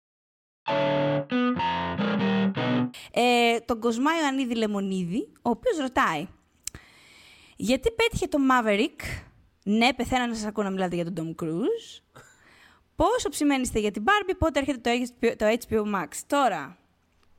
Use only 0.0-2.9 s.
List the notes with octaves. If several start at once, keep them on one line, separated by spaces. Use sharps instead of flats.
D3 C#5 E5 A5
B3
F2 A#5
F3 G#3 A#4 D5
A#2 G3 A#4
B2 D3 B3 D#4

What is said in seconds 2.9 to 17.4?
ε, τον Κοσμά Ιωαννίδη Λεμονίδη, ο οποίος ρωτάει γιατί πέτυχε το Maverick, ναι πεθαίνα να σας ακούω να μιλάτε για τον Tom Cruise, πόσο ψημένοι είστε για την Barbie, πότε έρχεται το HBO, το HBO Max; Τώρα,